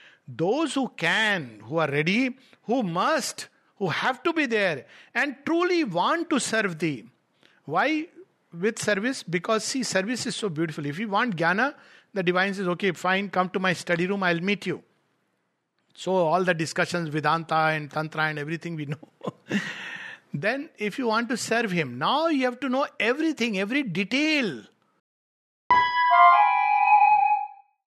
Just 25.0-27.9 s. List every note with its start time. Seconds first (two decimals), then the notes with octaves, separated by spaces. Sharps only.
25.70 B5 G#6
26.09 F5 C6 D6
26.31 G5 G#5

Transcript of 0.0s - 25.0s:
those who can, who are ready, who must, who have to be there, and truly want to serve thee. Why with service? Because see, service is so beautiful. If you want jnana, the divine says, okay, fine, come to my study room, I'll meet you. So all the discussions, Vedanta and Tantra and everything we know. Then if you want to serve him, now you have to know everything, every detail.